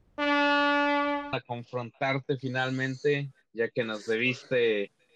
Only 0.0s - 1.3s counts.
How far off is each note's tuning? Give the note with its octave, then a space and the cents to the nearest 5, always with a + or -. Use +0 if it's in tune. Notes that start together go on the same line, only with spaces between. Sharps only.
D4 -35